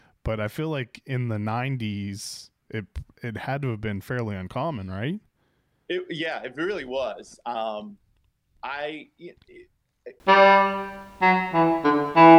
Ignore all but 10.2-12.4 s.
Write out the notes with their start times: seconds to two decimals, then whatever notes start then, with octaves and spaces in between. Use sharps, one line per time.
10.28 G3
11.22 F#3
11.53 E3
11.85 D3
12.16 E3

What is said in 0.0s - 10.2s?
but i feel like in the 90s it it had to have been fairly uncommon right it, yeah it really was um i it, it,